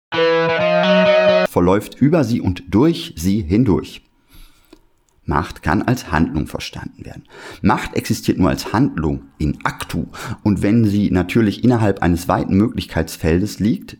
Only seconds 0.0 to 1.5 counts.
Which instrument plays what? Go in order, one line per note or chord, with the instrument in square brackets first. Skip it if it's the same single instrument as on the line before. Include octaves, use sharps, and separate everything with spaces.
[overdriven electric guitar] E3 [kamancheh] B4
[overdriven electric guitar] E3
[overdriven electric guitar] F3 [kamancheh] D#5
[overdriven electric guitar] F#3
F#3
F#3